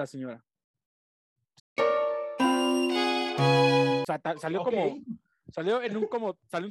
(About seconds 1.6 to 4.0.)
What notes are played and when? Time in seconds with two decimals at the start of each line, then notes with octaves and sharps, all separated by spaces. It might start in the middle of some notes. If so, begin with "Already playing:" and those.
1.78 A#4 C#5 D5 A5 E6
2.40 C4 F4 B5 F7
2.92 G#4 F#5
3.38 C#3 B4 G#5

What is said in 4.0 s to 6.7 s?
sea, salió como, salió en un como, salió